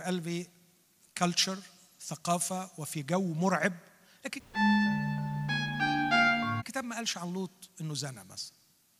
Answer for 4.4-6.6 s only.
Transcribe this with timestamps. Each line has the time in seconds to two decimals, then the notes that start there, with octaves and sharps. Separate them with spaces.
4.55 G#3 A5
4.86 D3
5.18 D3
5.49 A#3 G#5
5.80 D4 G5
6.11 A#3 F5
6.43 A2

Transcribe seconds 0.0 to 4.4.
قلبي كلتشر ثقافة وفي جو مرعب. لكن